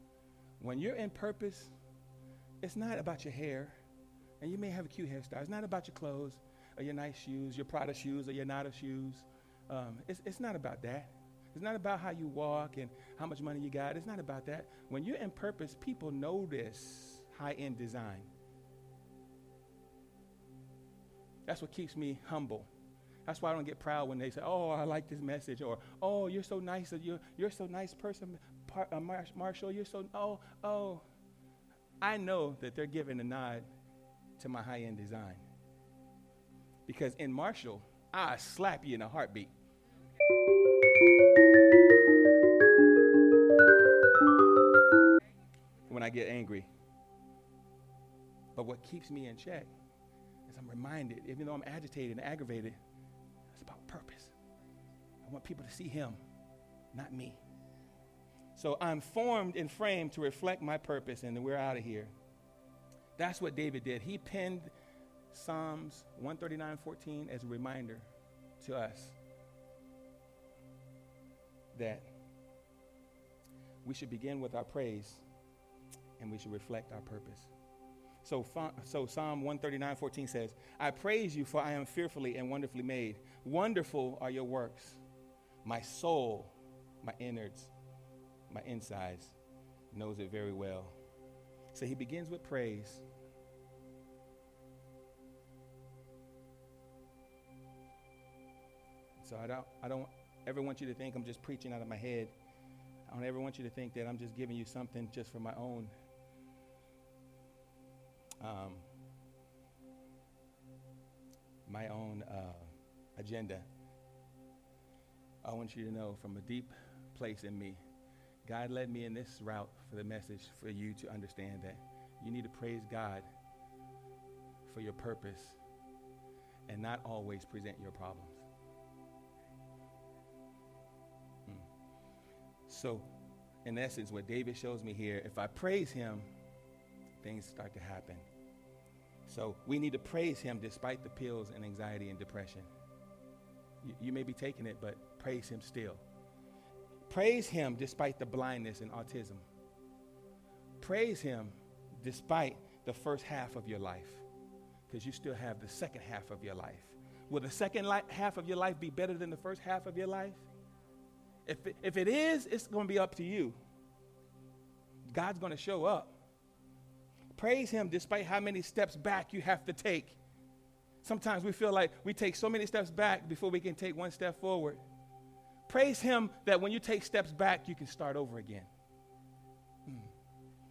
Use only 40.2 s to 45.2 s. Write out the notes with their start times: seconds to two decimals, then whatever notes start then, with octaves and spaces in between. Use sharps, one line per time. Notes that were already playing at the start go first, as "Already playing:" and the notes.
Already playing: D5 D7
40.30 F#4
40.48 G4
40.65 C5
40.83 C5 C#7
40.95 D7
41.01 F4
41.07 C#7
41.19 C#5
41.36 E4 A#6
41.54 C#5 A6
41.72 F4 B6
41.90 A#4 A#6
42.07 D#4
42.25 D5
42.43 F#4
42.60 G#4 G#6
42.78 D4
42.96 A#4
43.14 D4
43.32 A#4
43.50 D5
43.59 F#6
43.67 G4 G6
43.79 G6
43.85 C5
44.03 B4 F#6
44.15 E6
44.21 D4
44.27 D6
44.38 G4 D#6
44.56 C5 E6
44.74 C5 F6
44.92 E4 F#6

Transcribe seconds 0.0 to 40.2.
When you're in purpose, it's not about your hair, and you may have a cute hairstyle. It's not about your clothes or your nice shoes, your Prada shoes or your Nada shoes. Um, it's, it's not about that. It's not about how you walk and how much money you got. It's not about that. When you're in purpose, people notice high end design. That's what keeps me humble. That's why I don't get proud when they say, "Oh, I like this message," or "Oh, you're so nice. You're you're so nice person, uh, Marshall. You're so oh oh." I know that they're giving a nod to my high-end design because in Marshall, I slap you in a heartbeat